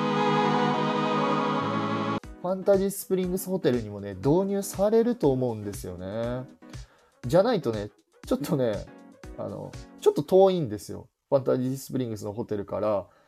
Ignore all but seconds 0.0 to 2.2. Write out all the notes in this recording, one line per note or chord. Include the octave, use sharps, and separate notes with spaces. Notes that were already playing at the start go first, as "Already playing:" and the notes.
Already playing: D#3 G#3 B3
G#4
F#4
D#3 G#3 B3 D#4
D#4
C#4
D#4
C#4
A2 E3 G#3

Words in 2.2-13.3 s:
ファンタジースプリングスホテルにもね、導入されると思うんですよね。じゃないとね、ちょっとね、あの、ちょっと遠いんですよ。ファンタジースプリングスのホテルから